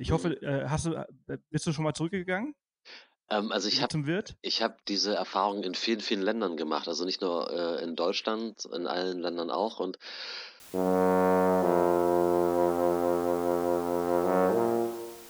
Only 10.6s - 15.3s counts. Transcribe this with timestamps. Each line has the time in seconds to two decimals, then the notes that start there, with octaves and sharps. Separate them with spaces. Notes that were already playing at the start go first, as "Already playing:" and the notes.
10.74 F#2
11.62 F2
14.24 F#2
14.53 A#2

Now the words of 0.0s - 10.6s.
Ich Mhm. hoffe, äh, hast du, äh, bist du schon mal zurückgegangen Ähm, also ich habe hab diese Erfahrung in vielen, vielen Ländern gemacht. Also nicht nur äh, in Deutschland, in allen Ländern auch. Und